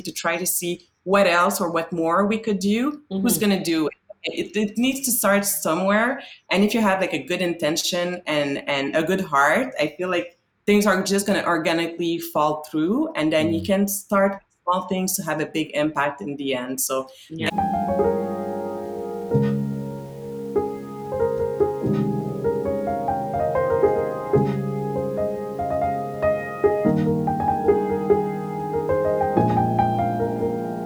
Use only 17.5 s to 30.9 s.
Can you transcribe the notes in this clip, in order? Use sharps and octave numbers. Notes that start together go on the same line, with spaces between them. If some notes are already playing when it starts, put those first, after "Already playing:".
Already playing: G2 F3 G#3 G#5
G5
F5
C#5
G#4
A#4
C#2 C#3 G#3 C#4 A#4
G#4
C5
A#4
A#4
G#4
C#2 C3 D#3 G3 C#4
A#4
C#5
F5
G5
F5
D#5
C5
A#4
G#4
A#4
C#2 C#3 G3 G#4
C5
D#5
F5
D#5
F5
D#5
G#4
G2 D#3 A#3 A#4
A#4
G5
G#5
G5
A#4
G#4
A#4
G#4
A#4
C5
D#5
G5
A#1 A#2 G#3 G#5
G#5
G5
G5
F5
A#4
A#4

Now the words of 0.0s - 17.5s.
to try to see what else or what more we could do, mm-hmm. who's going to do it? It, it needs to start somewhere and if you have like a good intention and and a good heart i feel like things are just going to organically fall through and then mm. you can start small things to have a big impact in the end so yeah.